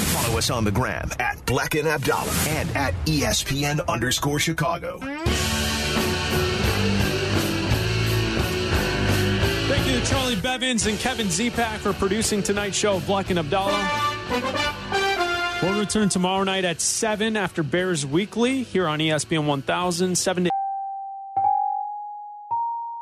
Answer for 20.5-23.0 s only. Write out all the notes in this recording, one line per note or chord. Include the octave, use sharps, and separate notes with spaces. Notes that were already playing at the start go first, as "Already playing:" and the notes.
Already playing: G5
G5
G#5
A#5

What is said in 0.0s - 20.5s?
Follow us on the gram at Bleck and Abdalla and at ESPN underscore Chicago. Thank you to Charlie Bevins and Kevin Zepak for producing tonight's show, Bleck and Abdalla. We'll return tomorrow night at 7 after Bears Weekly here on ESPN 1000, 7 to